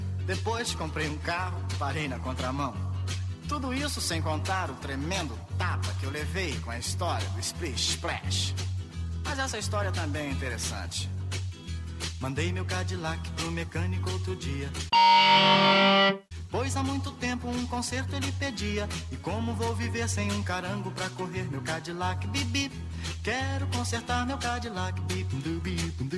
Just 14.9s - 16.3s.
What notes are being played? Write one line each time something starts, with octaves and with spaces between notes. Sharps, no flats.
G3 A#5